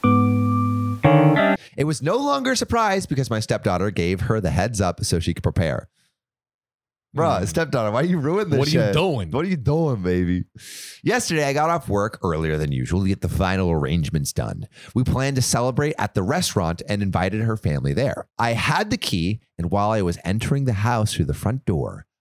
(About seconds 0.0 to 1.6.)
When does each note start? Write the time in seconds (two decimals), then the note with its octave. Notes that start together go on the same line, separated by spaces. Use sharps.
0.04 G#2 B3 D6
1.04 D3 D#3 C#5 F5 G#5
1.36 G3 C#4 D4 D#5 E5 B6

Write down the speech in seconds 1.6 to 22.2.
It was no longer a surprise because my stepdaughter gave her the heads up so she could prepare. Hmm. stepdaughter, why are you ruin this What are you doing? What are you doing, baby? Yesterday, I got off work earlier than usual to get the final arrangements done. We planned to celebrate at the restaurant and invited her family there. I had the key, and while I was entering the house through the front door,